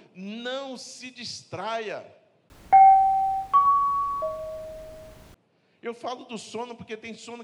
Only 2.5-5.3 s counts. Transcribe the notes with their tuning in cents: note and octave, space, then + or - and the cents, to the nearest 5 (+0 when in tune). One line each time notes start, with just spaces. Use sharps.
G5 -25
C#6 +25
D#5 +25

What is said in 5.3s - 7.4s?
Eu falo do sono porque tem sono